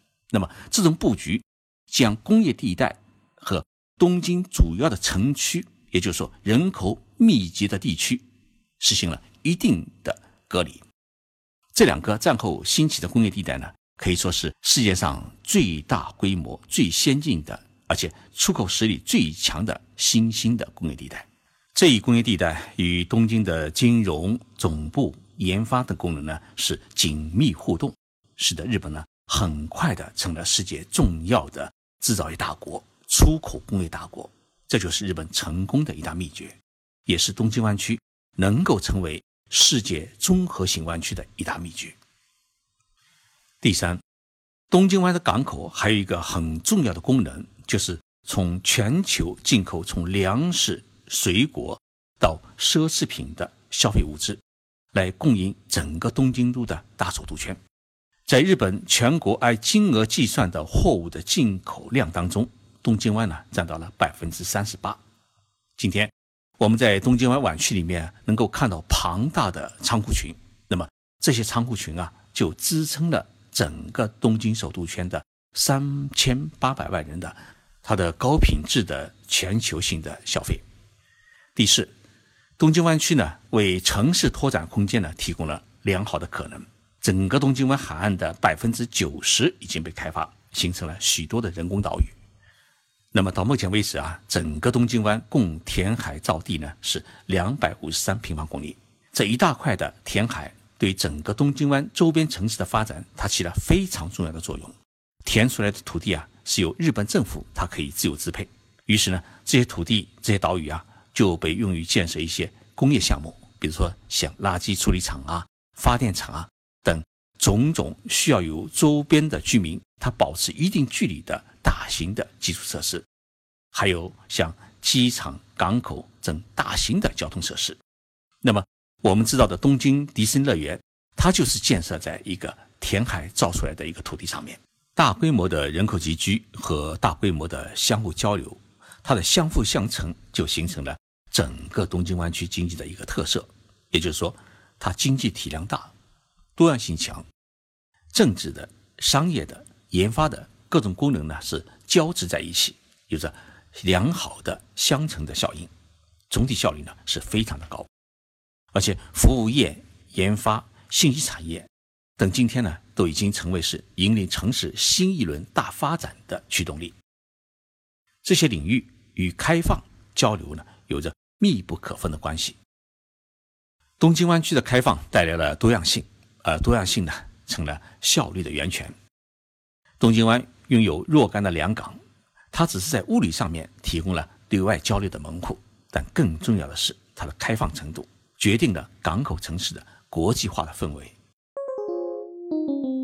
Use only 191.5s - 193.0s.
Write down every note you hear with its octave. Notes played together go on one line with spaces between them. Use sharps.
C#5
C5
G#4
F4
D#4
C#4
C4